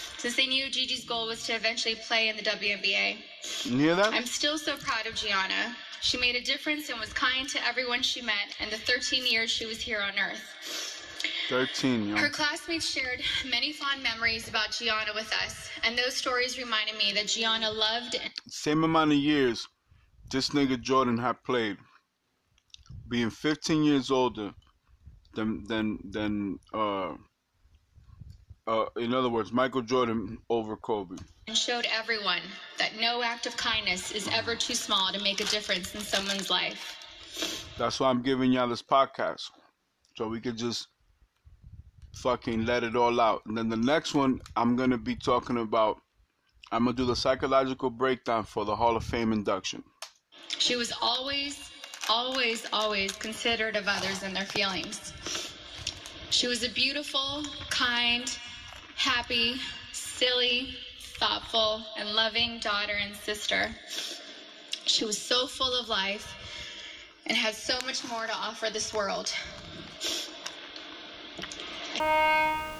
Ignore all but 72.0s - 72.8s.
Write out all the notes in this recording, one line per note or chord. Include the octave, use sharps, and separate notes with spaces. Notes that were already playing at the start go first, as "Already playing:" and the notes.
Already playing: D#4